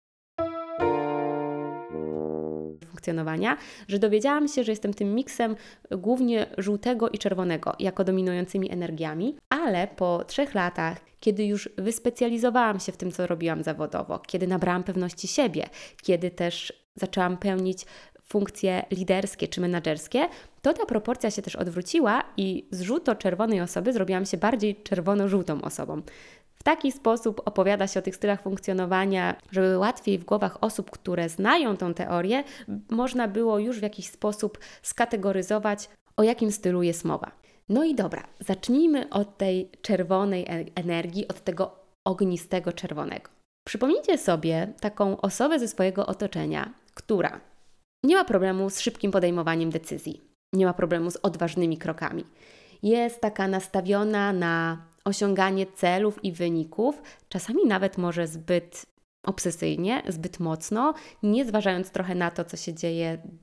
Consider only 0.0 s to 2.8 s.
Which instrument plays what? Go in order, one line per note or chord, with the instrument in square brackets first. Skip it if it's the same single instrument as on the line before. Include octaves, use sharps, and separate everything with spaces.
[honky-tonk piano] E4
[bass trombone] D3 [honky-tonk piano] F4 A#4
[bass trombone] D#2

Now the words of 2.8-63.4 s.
funkcjonowania, że dowiedziałam się, że jestem tym miksem głównie żółtego i czerwonego jako dominującymi energiami, ale po trzech latach, kiedy już wyspecjalizowałam się w tym, co robiłam zawodowo, kiedy nabrałam pewności siebie, kiedy też zaczęłam pełnić funkcje liderskie czy menedżerskie, to ta proporcja się też odwróciła i z żółto-czerwonej osoby zrobiłam się bardziej czerwono-żółtą osobą. W taki sposób opowiada się o tych stylach funkcjonowania, żeby łatwiej w głowach osób, które znają tą teorię, można było już w jakiś sposób skategoryzować, o jakim stylu jest mowa. No i dobra, zacznijmy od tej czerwonej e- energii, od tego ognistego czerwonego. Przypomnijcie sobie taką osobę ze swojego otoczenia, która nie ma problemu z szybkim podejmowaniem decyzji, nie ma problemu z odważnymi krokami. Jest taka nastawiona na osiąganie celów i wyników, czasami nawet może zbyt obsesyjnie, zbyt mocno, nie zważając trochę na to, co się dzieje